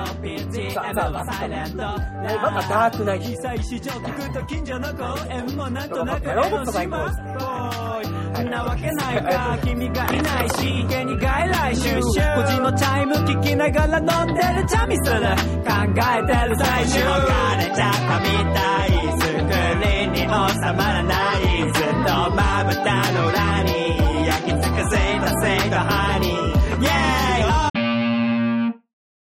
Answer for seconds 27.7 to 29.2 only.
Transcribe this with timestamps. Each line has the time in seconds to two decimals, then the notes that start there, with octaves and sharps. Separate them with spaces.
27.75 A#3 D5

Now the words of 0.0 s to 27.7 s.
PGM はサイレントえまだダークナイト被災市場聞くと近所の公園もなんとなく江ノ島っぽい なわけないか君がいないし家に外来収集個人のチャイム聞きながら飲んでるチャミする考えてる最中がれちゃったみたいスクリーンに収まらないずっとまぶたの裏に焼き尽くせたせいとハニーイェーイ